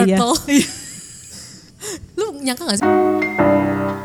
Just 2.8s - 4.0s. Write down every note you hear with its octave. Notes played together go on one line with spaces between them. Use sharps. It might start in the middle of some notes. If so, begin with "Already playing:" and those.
G#2 D#4 F#4
C7
C2 G2 G3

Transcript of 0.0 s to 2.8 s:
iya. Myrtle. Lu nyangka gak